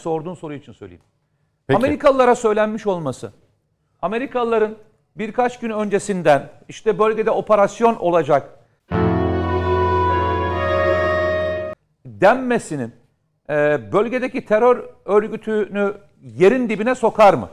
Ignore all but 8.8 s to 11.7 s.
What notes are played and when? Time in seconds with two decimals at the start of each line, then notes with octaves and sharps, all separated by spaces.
8.91 F2 A2 F#4
9.43 B4
10.08 F#3 F4 C#5
10.52 D#5